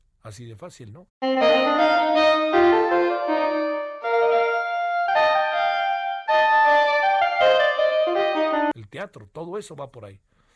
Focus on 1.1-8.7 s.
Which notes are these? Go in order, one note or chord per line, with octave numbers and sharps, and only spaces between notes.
C4
C4
A#3 D#5
D4
C4
D4
D#4 F5
D#4
D#4 D#5
F4 G4
A4
F4 C5
D5
D#4
A#4 F5
F5
D#5
F5
G5
D#5 A5
G5
F5
D#5 A5
D5
G5
F5
C5 D#5
D5
D5 D#5
D#5
F4
G4 D#5
D#4
D4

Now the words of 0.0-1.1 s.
Así de fácil, ¿no?